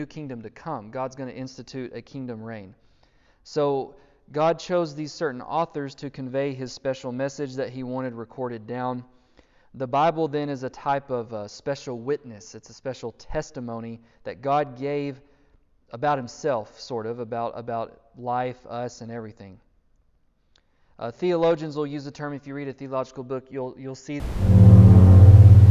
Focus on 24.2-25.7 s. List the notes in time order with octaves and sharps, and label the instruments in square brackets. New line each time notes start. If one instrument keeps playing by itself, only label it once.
[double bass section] F#1 A2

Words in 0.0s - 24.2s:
kingdom to come. God's going to institute a kingdom reign. So God chose these certain authors to convey His special message that He wanted recorded down. The Bible then is a type of a special witness. It's a special testimony that God gave about himself, sort of, about, about life, us, and everything. Uh, theologians will use the term, if you read a theological book, you'll, you'll see